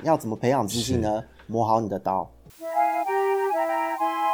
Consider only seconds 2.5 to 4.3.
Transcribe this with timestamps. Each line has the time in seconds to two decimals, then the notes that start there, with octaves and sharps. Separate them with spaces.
2.58 E4
2.70 A#5
2.74 F5 G#5
3.05 G4 G5 A#5
3.37 A#5
3.47 E4 G#5
3.57 G5 A#5
3.67 G5 A#5
3.98 E4 G#5 C6